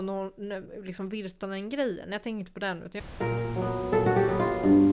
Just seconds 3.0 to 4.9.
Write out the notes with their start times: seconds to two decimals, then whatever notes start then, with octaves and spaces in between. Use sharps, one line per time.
3.20 A#2 A#4
3.56 F#3
3.61 B3
3.92 A#2 A4
4.06 F#4
4.16 G4
4.28 F#3 B3
4.40 F4
4.64 G2